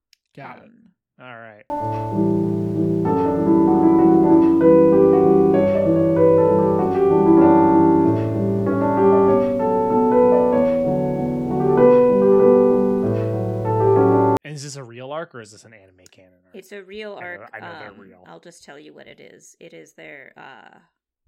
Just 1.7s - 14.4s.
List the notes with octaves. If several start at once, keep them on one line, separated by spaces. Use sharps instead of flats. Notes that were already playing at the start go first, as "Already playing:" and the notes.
Already playing: D4
A2
E3 G3
A2
E3 G3
F#2 A4
D4
E3 G3
E4
F#2 F#4
E4
E3 G3 F#4
F#4
D4
F#2 E4
E3 G3 B4
F#2 G4
F#4
E3 G3
G2 C#5
D5
E3 G3
C#5
G2 B4
A4
E3 G3
G4
F#2 F#4
G4
E3 G3 D4
E4
C#4
F#2 D4
E3 G3
A2
G3
A2 C#4
D4
G3 G4
D5
B2 C#5
F#3 A4
B2 A4
B4
F#3
D5
E2 C#5
D3 F#3
E2
D3 F#3 F#4
G4
A4
B2 B4
G3
G4
A4
B2 B4
G3
A2
F#3
A2 A4
G4
F#3 C#4
D4